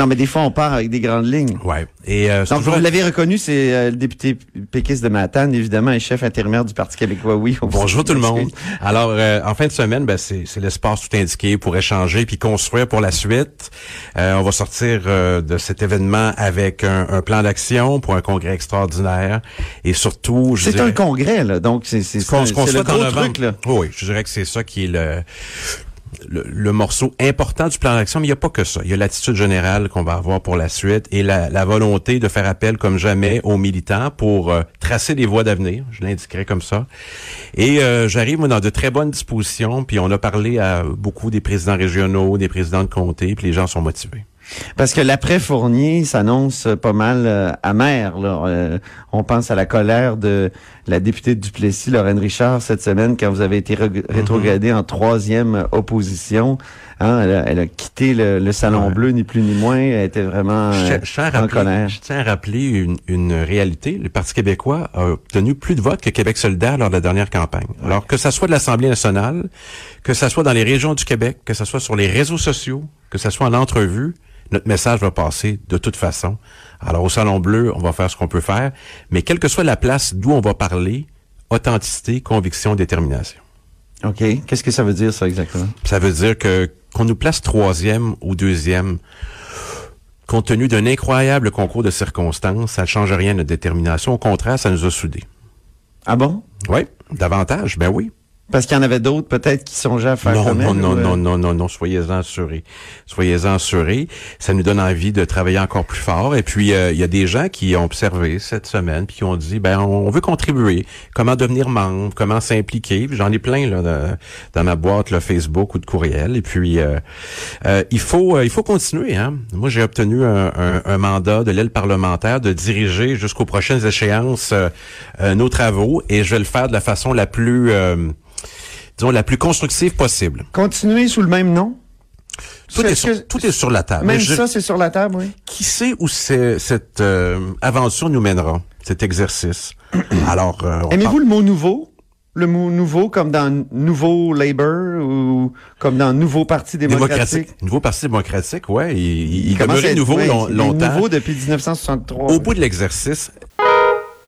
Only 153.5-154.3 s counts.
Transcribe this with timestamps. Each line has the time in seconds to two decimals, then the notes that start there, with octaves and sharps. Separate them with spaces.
153.59 G#4
153.62 B4
153.65 D#5
153.68 A#4